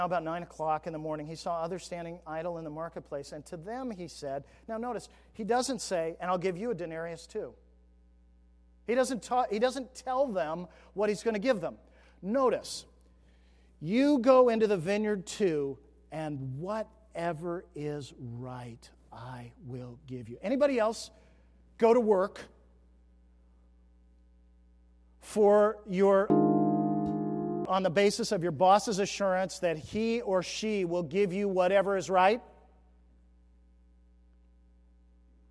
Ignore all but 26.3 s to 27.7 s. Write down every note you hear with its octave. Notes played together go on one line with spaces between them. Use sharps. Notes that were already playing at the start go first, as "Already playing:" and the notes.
Already playing: D#3 G#3 D4 F4 G#4